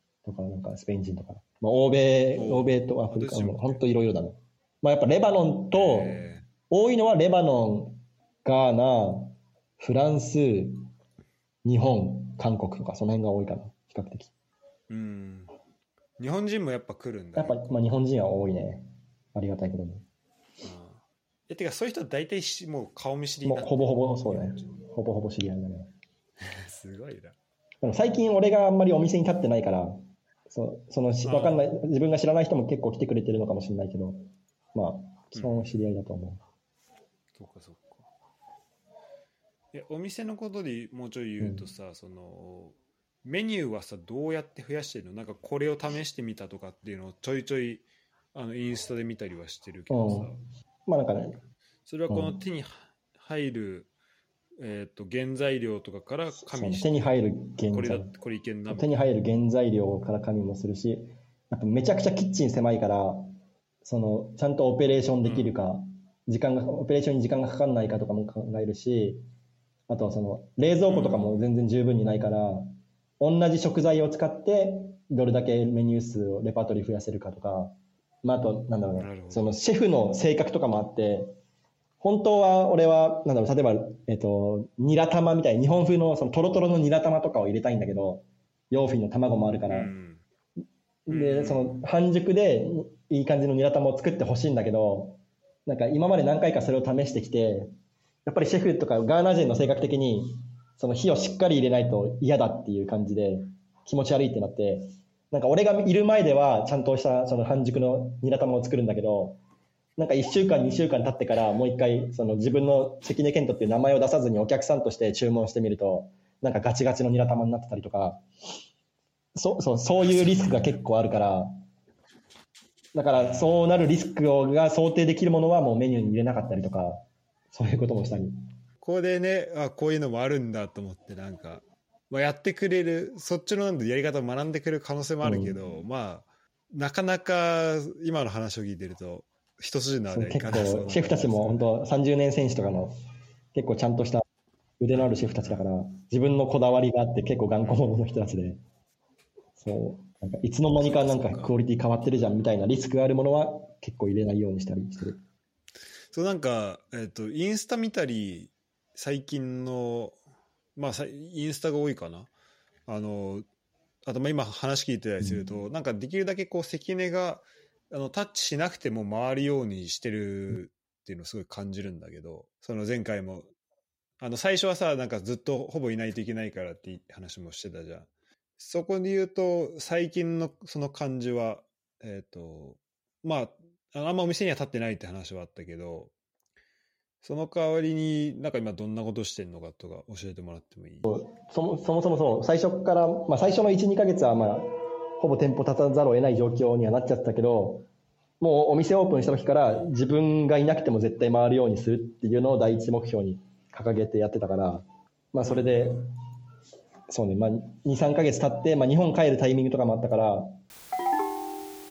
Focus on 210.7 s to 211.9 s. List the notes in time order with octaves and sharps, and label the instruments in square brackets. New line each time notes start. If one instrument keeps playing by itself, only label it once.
[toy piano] F#5
F4
G5
D#4
G4